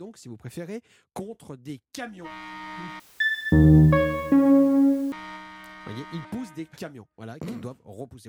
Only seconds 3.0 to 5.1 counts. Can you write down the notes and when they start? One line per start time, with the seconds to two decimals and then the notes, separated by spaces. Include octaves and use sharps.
3.20 A6
3.52 D#2
3.92 C#5
4.32 C#4